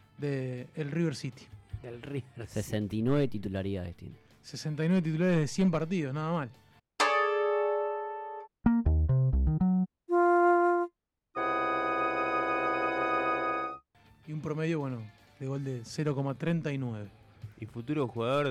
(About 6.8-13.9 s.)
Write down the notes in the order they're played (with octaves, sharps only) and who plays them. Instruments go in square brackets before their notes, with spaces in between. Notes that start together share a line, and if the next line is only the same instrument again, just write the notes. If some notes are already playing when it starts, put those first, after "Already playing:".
[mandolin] G#4 A4 C#5 D5
[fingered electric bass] A#3
D#2
C3
C2
D#3
F#3
[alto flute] F4
[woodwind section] C#2 C3 E4 F#5 D#6